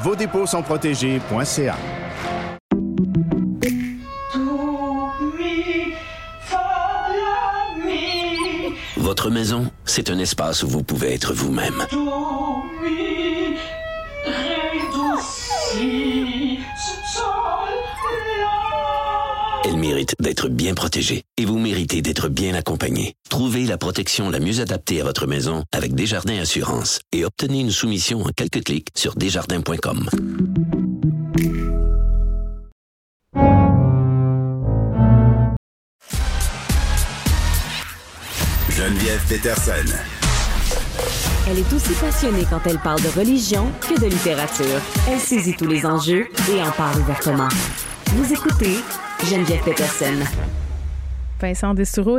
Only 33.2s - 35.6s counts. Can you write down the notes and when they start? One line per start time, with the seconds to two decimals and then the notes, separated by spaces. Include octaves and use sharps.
33.36 G1 D#2 G#2 B2 F3 C#4
33.69 C3
34.60 A1
34.93 B1 A#2 A3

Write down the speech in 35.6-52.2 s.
Geneviève Peterson. Elle est aussi passionnée quand elle parle de religion que de littérature. Elle saisit tous les enjeux et en parle ouvertement. Vous écoutez Geneviève Peterson. Vincent Destoureau